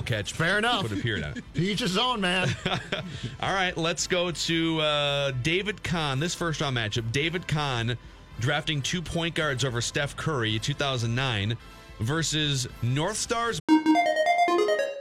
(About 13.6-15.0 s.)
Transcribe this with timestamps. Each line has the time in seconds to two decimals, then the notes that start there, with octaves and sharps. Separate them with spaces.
13.69 D#4
13.85 D#4
13.95 F5
14.06 D#5
14.16 D#5
14.26 F5
14.38 F5
14.48 F4
14.58 G#4
14.68 D#5
14.79 C#5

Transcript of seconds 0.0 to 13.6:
catch fair enough. would appear it. Each his own, man. All right, let's go to uh, David Kahn. This first round matchup, David Kahn drafting two point guards over Steph Curry, 2009, versus North Stars